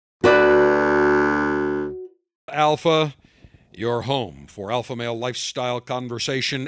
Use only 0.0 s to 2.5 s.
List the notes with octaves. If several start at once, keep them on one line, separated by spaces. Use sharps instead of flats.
D2 F#4 B4 D5